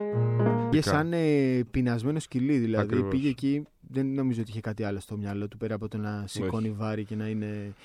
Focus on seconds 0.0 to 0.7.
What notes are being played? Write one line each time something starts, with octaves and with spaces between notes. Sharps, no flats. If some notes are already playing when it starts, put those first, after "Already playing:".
Already playing: G#3
A#2
G#3
A#3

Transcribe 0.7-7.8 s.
πήγε σαν ε, πεινασμένο σκυλί. Δηλαδή Ακριβώς. πήγε εκεί, δεν νομίζω ότι είχε κάτι άλλο στο μυαλό του πέρα από το να σηκώνει βάρη και να είναι.